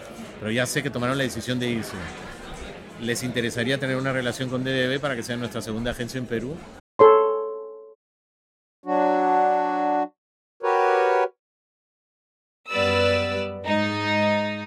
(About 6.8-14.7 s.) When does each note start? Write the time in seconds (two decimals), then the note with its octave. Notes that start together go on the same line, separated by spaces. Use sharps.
6.99 G#4 A4 C#5 C6
8.84 F#3 D4 F#4
10.63 F#4 G4 A#4 B4 C#5
12.70 F#2 G3 B3 B4 D5 E6
13.64 G#2 D#4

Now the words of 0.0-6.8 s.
pero ya sé que tomaron la decisión de irse. ¿Les interesaría tener una relación con DDB para que sea nuestra segunda agencia en Perú?